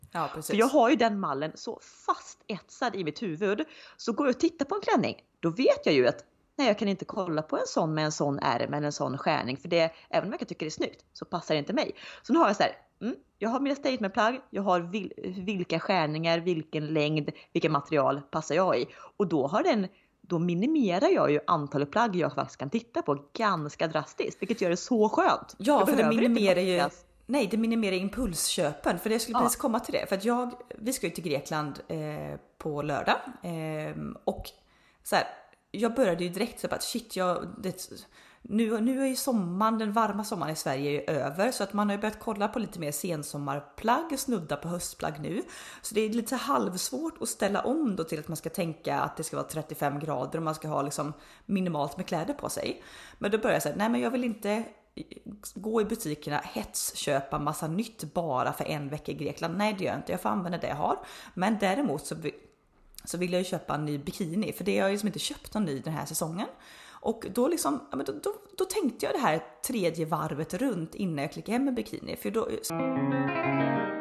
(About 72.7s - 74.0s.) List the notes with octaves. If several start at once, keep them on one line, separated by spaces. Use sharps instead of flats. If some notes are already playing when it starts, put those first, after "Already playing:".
Already playing: E3
C4
C#3
C4
C4 F4
E4
C#3 F4
E4
A#3 D#4
G3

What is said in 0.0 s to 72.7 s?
Ja, precis. För jag har ju den mallen så fast etsad i mitt huvud. Så går jag och tittar på en klänning, då vet jag ju att nej, jag kan inte kolla på en sån med en sån ärm eller en sån skärning. För det, även om jag tycka det är snyggt, så passar det inte mig. Så nu har jag så här, mm, jag har mina statementplagg, jag har vil, vilka skärningar, vilken längd, vilka material passar jag i. Och då har den då minimerar jag ju antalet plagg jag faktiskt kan titta på ganska drastiskt, vilket gör det så skönt. Ja, Jag för det minimerar ju... Nej, det minimerar impulsköpen. För det skulle Ja. precis komma till det. För att jag, vi ska ju till Grekland eh, på lördag. Eh, och så här, jag började ju direkt så att shit, jag, det, nu, nu är ju sommaren, den varma sommaren i Sverige är ju över. Så att man har ju börjat kolla på lite mer sensommarplagg, snudda på höstplagg nu. Så det är lite halvsvårt att ställa om då till att man ska tänka att det ska vara 35 grader och man ska ha liksom minimalt med kläder på sig. Men då börjar jag säga, nej men jag vill inte gå i butikerna, hetsköpa massa nytt bara för en vecka i Grekland. Nej, det gör jag inte. Jag får använda det jag har. Men däremot så, så ville jag ju köpa en ny bikini för det har jag liksom inte köpt någon ny den här säsongen. Och då, liksom, ja, men då, då, då tänkte jag det här tredje varvet runt innan jag klickade hem en bikini. För då,